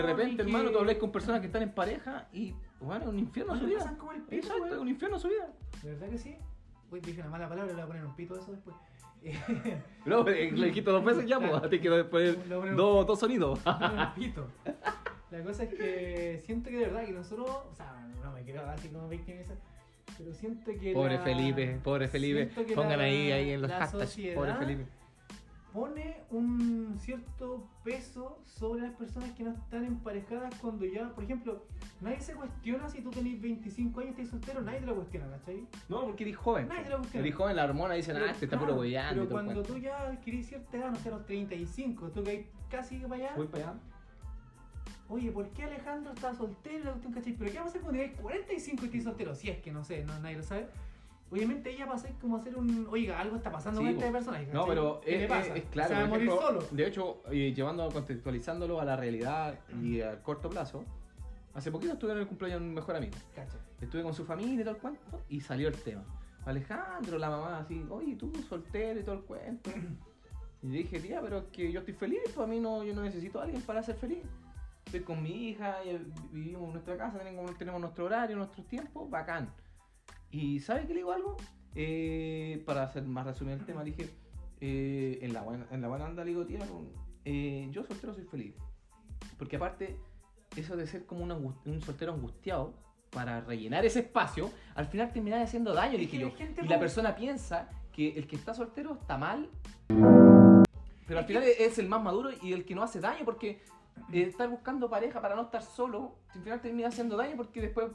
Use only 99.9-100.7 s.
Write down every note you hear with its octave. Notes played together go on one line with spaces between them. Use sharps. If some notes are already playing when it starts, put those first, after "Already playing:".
Already playing: A2
G3 B3 D#4
A2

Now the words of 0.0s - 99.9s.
repente, y que- hermano, tú hablas con personas que están en pareja y, bueno, es un infierno su Bueno, vida. pasan como el pico, Exacto, es un infierno su vida. ¿De verdad que sí? Uy, dije una mala palabra, le voy a poner un pito a eso después. No, eh, le dijiste dos veces ya, pues, te quedó después dos, dos sonidos. un pito. La cosa es que siento que de verdad que nosotros, o sea, no me quiero así como victimizar, pero siento que Pobre la- Felipe, pobre Felipe. Pongan la- ahí, ahí en los hashtags, pobre Felipe. pone un cierto peso sobre las personas que no están emparejadas cuando ya, por ejemplo, nadie se cuestiona si tú tenés 25 años y estás soltero, nadie te lo cuestiona, ¿cachai? No, porque eres joven. Nadie te lo cuestiona. Eres joven, la hormona dicen, ah, este está puro y Pero cuando tú ya adquirís cierta edad, no sé, a los 35, tú que hay casi para allá, Voy para allá. Oye, ¿por qué Alejandro está soltero? Pero ¿qué va a hacer cuando tenés 45 y estés soltero? Si es que no sé, no, nadie lo sabe. Obviamente ella va a ser como hacer un, oiga, algo está pasando con esta po. persona. ¿cachai? No, pero ¿Qué es, le pasa? es- es claro. Se va a por morir ejemplo, solo. De hecho, eh, llevando, contextualizándolo a la realidad y a corto plazo, hace poquito estuve en el cumpleaños de un mejor amigo. Estuve con su familia y todo el cuento y salió el tema. Alejandro, la mamá, así, oye, tú soltero y todo el cuento. Y dije, tía, pero es que yo estoy feliz, pues a mí no, yo no necesito a alguien para ser feliz. Estoy con mi hija, vivimos en nuestra casa, tenemos, tenemos nuestro horario, nuestros tiempos, bacán. Y ¿sabe qué le digo algo? Eh, para hacer más resumido el tema, dije, eh, en, la buena, en la buena anda le digo, tía, eh, yo soltero soy feliz. Porque aparte, eso de ser como un, un soltero angustiado para rellenar ese espacio, al final termina haciendo daño, Es dije que yo. gente Y muy- la persona piensa que el que está soltero está mal,